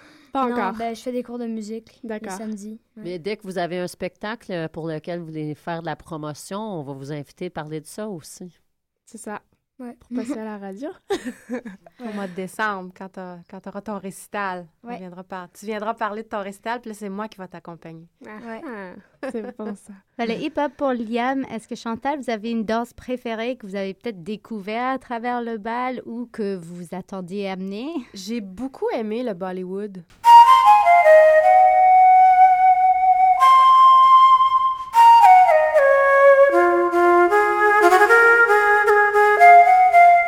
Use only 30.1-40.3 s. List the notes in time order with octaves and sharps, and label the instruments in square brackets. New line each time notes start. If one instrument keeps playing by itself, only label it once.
[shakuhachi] A#5
C6
G#5
F5
D#5
F#5
C6
A#5
G#5
F#5
F5
D#5
D#5
C#5
F4
F4
G#4
F4
F#4
G#4
A#4
G#4
A#4
G#4
G#4
F5
F#5
F5